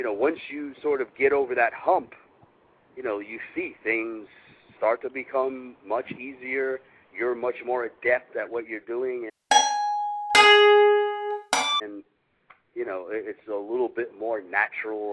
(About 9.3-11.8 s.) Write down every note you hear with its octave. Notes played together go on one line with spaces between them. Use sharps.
G#5
G#4
D6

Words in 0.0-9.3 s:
know, once you sort of get over that hump, you know, you see things start to become much easier you're much more adept at what you're doing